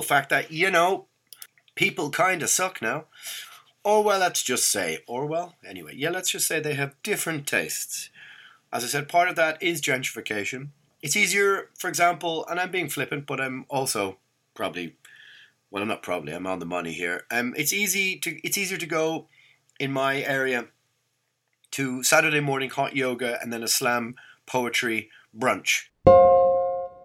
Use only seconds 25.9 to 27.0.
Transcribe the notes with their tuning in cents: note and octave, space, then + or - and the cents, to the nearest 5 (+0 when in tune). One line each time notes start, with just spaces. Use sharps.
C5 +30 F5 +30